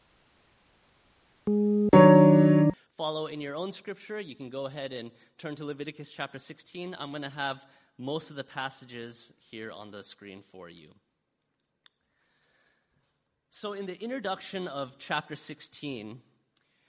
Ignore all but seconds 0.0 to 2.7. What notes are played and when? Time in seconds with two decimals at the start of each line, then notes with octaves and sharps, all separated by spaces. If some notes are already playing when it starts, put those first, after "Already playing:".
1.47 G#3
1.93 D#3 F#3 D4 C#5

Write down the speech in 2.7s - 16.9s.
follow in your own scripture, you can go ahead and turn to Leviticus chapter 16. I'm going to have most of the passages here on the screen for you. So in the introduction of chapter 16,